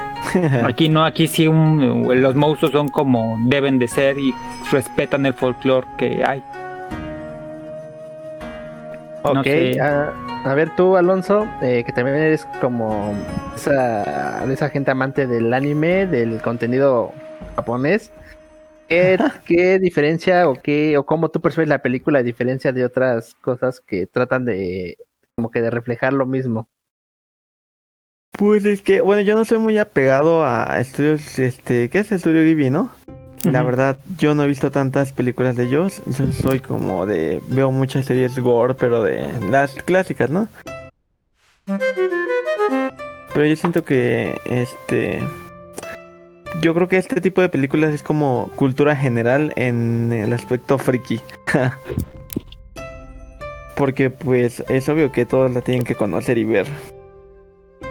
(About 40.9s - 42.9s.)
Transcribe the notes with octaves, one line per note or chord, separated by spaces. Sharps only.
G3
C5
F#4
F4
B4
D#5
G#4
C4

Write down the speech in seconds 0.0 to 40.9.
Aquí no, aquí sí los monstruos son como deben de ser y respetan el folclore que hay. Ok, a, ver tú Alonso, eh, que también eres como esa, esa gente amante del anime, del contenido japonés. ¿Qué, diferencia o qué o cómo tú percibes la película a diferencia de otras cosas que tratan de como que de reflejar lo mismo? Pues es que, bueno, yo no soy muy apegado a estudios, este, ¿qué es Estudio Ghibli, no? La verdad, yo no he visto tantas películas de ellos. Yo soy como de, veo muchas series gore, pero de las clásicas, ¿no?